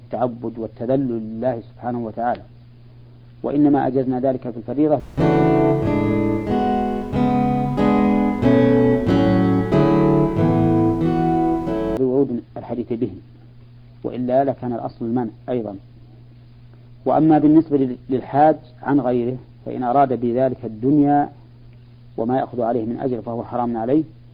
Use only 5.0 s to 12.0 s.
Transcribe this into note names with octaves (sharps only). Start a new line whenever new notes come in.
C#3 E3 A3 D4 F#4
A2 G#3 D4
G#3 B3 F#4
C#3 G#3 B3
G#3 B3 D4 G#4
B2 A3 C#4
A2 F#3 C#4
D3 F#3 A3 E4 G#4
A2 E3 B3
E3 B3 F#4
F#3 A3 C#4 E4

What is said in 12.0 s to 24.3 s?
لورود الحديث به وإلا لكان الأصل المنع أيضا. وأما بالنسبة للحاج عن غيره فإن أراد بذلك الدنيا وما يأخذ عليه من أجر فهو حرام عليه